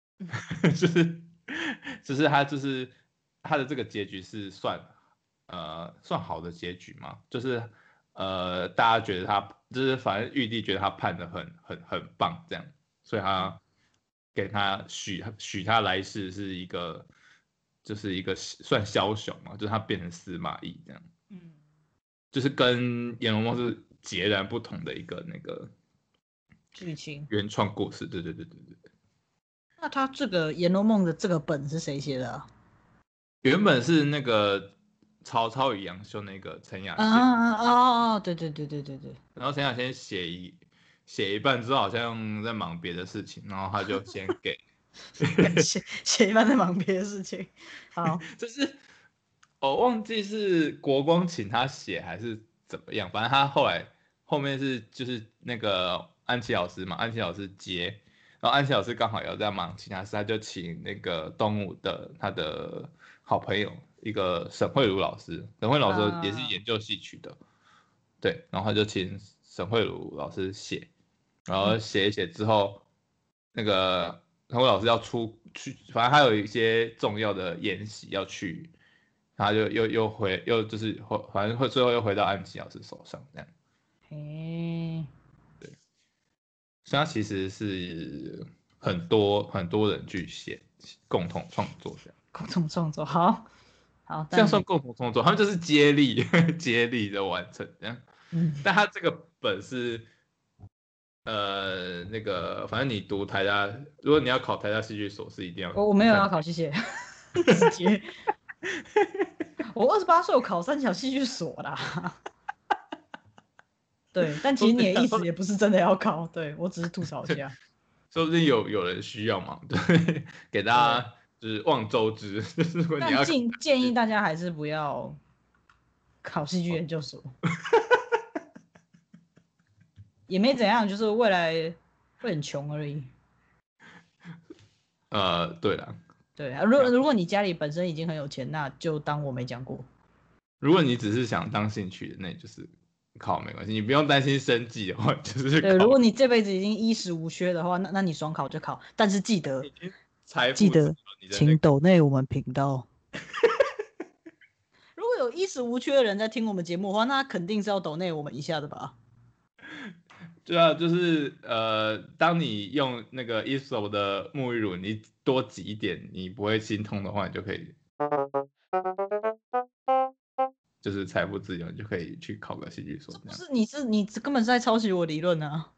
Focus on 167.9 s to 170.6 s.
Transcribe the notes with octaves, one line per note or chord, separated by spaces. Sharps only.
D3
D3
C#3
C#3
F#3
F#3
G3
G#3
A3
B3
C4
C4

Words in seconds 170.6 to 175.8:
就是财富自由，你就可以去考个戏剧所。不是，你是你根本是在抄袭我理论啊！